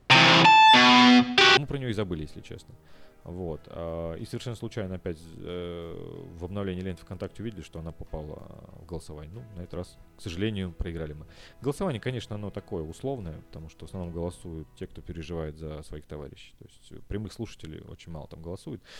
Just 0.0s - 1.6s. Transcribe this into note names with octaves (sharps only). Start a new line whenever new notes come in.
E2 C3
A5
B2
F#4 G4